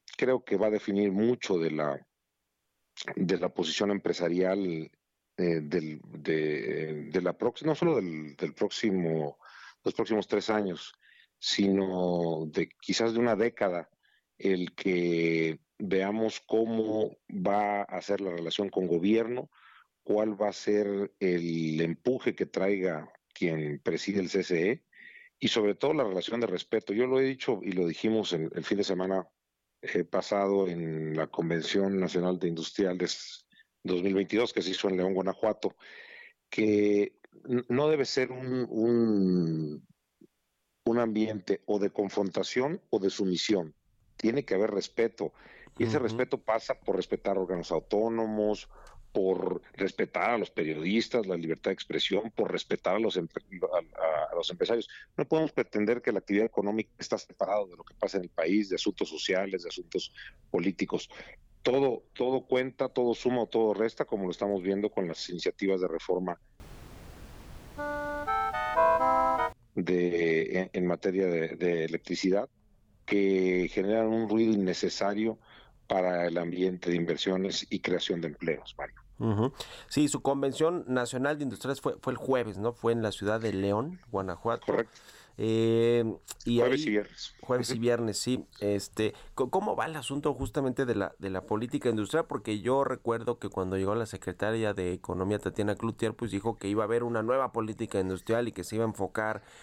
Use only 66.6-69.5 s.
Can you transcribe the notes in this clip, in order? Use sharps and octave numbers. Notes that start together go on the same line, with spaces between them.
D4
A4 G5
D#5 F#5 A5
A3 E4 B4 C5
C4 E4
E4 A#4 D#5 F#5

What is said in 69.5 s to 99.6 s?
de, en, materia de, electricidad, que generan un ruido innecesario para el ambiente de inversiones y creación de empleos, Mario. Sí, su convención nacional de industrias fue, fue el jueves, ¿no? Fue en la ciudad de León, Guanajuato. Correcto. Eh, y jueves y viernes. Jueves y viernes, sí. Este, ¿Cómo va el asunto justamente de la, de la política industrial? Porque yo recuerdo que cuando llegó la secretaria de Economía, Tatiana Cloutier, pues dijo que iba a haber una nueva política industrial y que se iba a enfocar